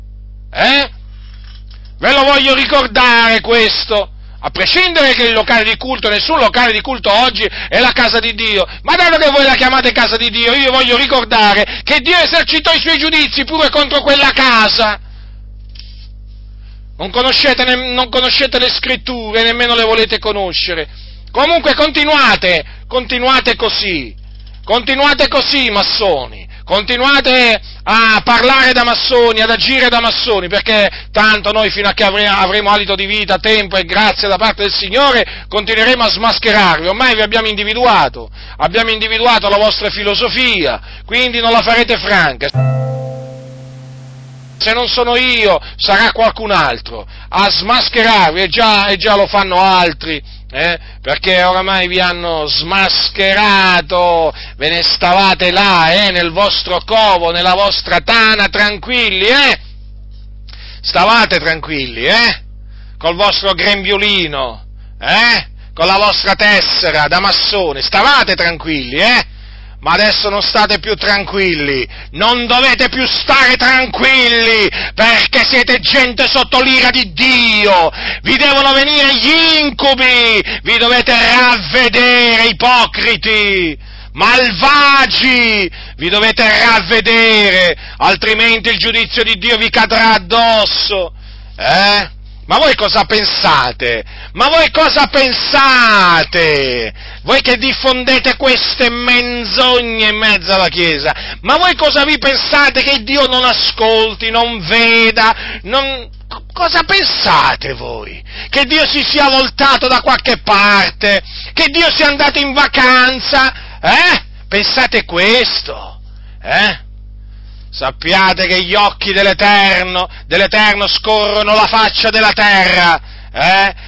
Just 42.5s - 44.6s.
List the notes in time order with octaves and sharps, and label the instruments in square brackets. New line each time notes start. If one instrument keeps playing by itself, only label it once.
[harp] C3 A#3 E5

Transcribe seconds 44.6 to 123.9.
Se non sono io, sarà qualcun altro a smascherarvi, e già, e già lo fanno altri. Eh? perché oramai vi hanno smascherato, ve ne stavate là, eh? nel vostro covo, nella vostra tana, tranquilli, eh? Stavate tranquilli, eh? Col vostro grembiulino, eh? Con la vostra tessera da massone, stavate tranquilli, eh? Ma adesso non state più tranquilli, non dovete più stare tranquilli, perché siete gente sotto l'ira di Dio, vi devono venire gli incubi, vi dovete ravvedere, ipocriti, malvagi, vi dovete ravvedere, altrimenti il giudizio di Dio vi cadrà addosso. Eh? Ma voi cosa pensate? Ma voi cosa pensate? Voi che diffondete queste menzogne in mezzo alla Chiesa, ma voi cosa vi pensate che Dio non ascolti, non veda, non... Cosa pensate voi? Che Dio si sia voltato da qualche parte? Che Dio sia andato in vacanza? Eh? Pensate questo? Eh? Sappiate che gli occhi dell'Eterno, dell'Eterno scorrono la faccia della terra, eh?